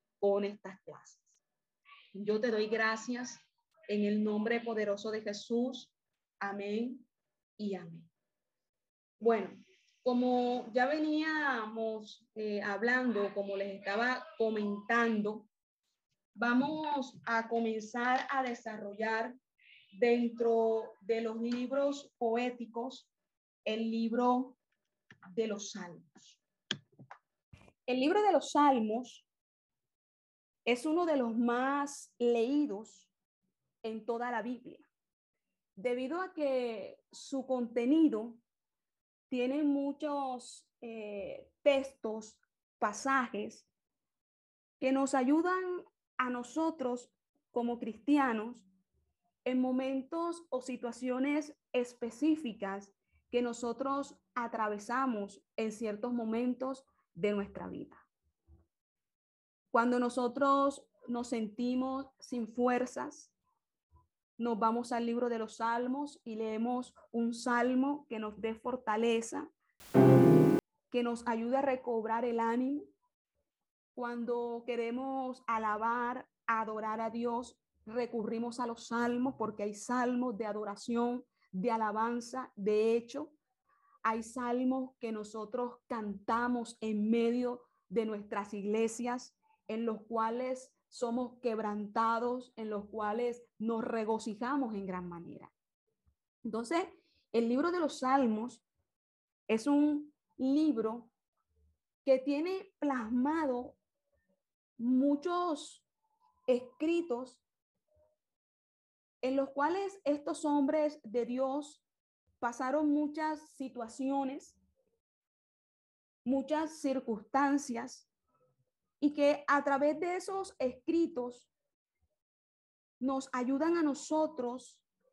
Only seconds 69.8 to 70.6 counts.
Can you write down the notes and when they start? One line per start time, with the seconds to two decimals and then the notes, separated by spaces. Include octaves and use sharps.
69.94 G2 C3 F3 G#3 C#4 G4
70.24 D#3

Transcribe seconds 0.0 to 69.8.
con estas clases. Yo te doy gracias en el nombre poderoso de Jesús. Amén y amén. Bueno, como ya veníamos eh, hablando, como les estaba comentando, vamos a comenzar a desarrollar dentro de los libros poéticos el libro de los salmos. El libro de los salmos es uno de los más leídos en toda la Biblia, debido a que su contenido tiene muchos eh, textos, pasajes que nos ayudan a nosotros como cristianos en momentos o situaciones específicas que nosotros atravesamos en ciertos momentos de nuestra vida. Cuando nosotros nos sentimos sin fuerzas, nos vamos al libro de los salmos y leemos un salmo que nos dé fortaleza,